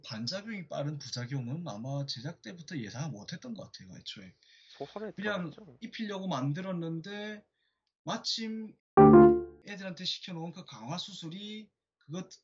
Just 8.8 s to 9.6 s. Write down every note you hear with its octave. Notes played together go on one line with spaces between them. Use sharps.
D2 G4
F4